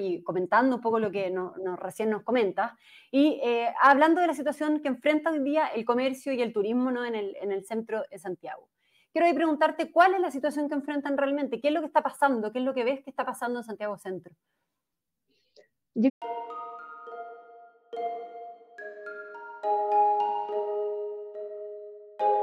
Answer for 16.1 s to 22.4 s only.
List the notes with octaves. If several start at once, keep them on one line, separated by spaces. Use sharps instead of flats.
A#4 F5 A#5
D#6
F6
A#4 F5
A#4 F5
G#4 D#5 G#6
F6
A#5
G#4 D#5 G#5
G#5
A#5
G#4 D#5
G#4 D#5
G#4 C5 D#5 G#5